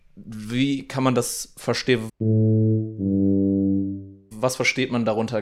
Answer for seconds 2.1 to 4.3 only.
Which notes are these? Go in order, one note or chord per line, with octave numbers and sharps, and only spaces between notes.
A2
G2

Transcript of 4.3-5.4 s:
Was versteht man darunter?